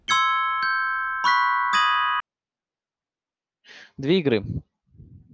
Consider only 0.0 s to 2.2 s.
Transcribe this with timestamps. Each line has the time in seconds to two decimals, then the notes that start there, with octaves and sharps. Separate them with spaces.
0.08 C6 E6 G#6 C#7 G7
0.63 G6
1.24 B5 C#6 F#6 B6
1.73 D#6 G#6 A#6 D#7 F#7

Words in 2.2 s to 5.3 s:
две игры,